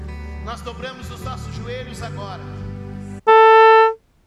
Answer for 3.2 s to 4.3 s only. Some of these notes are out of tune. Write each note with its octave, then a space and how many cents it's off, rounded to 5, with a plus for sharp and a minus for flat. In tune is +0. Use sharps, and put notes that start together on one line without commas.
A4 +15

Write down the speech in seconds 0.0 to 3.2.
nós dobramos os nossos joelhos agora.